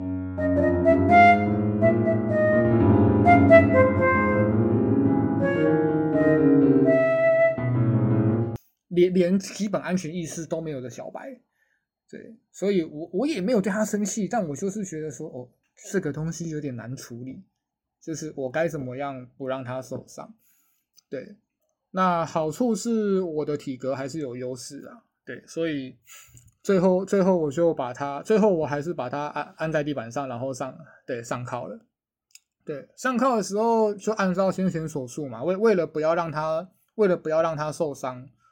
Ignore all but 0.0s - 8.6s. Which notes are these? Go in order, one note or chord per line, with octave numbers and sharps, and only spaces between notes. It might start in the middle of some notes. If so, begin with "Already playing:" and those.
Already playing: F#2
F#2 D#5
F2 D5
D#5
F#2
E5
G2
G#2 F5
A2
A#2 E5
E5
D#5
A#2
A#2
A2
G2
G#2
G2
G2
F#2 F5
E5
C5
F2 C5
G#2
A2
A#2
C3
C#3
E3
E3
F3 C#5
D#3
E3
D#3
D3 D#5
D#3
D3
C#3
C3
E5
B2
A2
G#2
G#2
A2
A#2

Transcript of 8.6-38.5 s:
连连基本安全意识都没有的小白，对，所以我我也没有对他生气，但我就是觉得说，哦，这个东西有点难处理，就是我该怎么样不让他受伤？对，那好处是我的体格还是有优势啊，对，所以最后最后我就把他，最后我还是把他按按在地板上，然后上对上铐了，对，上铐的时候就按照先前所述嘛，为为了不要让他，为了不要让他受伤。